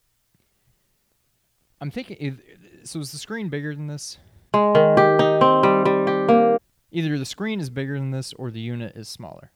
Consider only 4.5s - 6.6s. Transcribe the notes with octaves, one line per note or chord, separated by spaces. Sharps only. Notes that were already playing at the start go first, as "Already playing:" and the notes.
G#3
D#3
G4
D#4
C4
G3
G3
G4
A#3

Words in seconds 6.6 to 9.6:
Either the screen is bigger than this, or the unit is smaller.